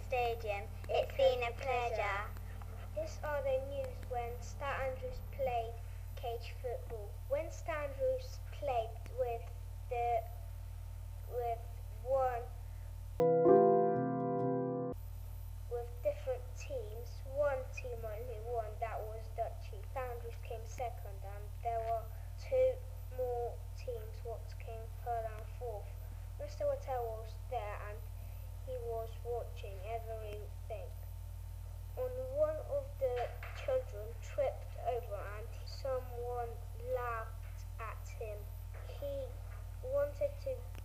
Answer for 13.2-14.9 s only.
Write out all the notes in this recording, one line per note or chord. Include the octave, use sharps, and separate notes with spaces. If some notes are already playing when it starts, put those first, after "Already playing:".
Already playing: C3 E3 B4 F5
F4
A3 G4
C3
C3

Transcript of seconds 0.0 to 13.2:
Stadium. It's been a pleasure. These are the news when Star Andrews played cage football. When Star Andrews played with the with one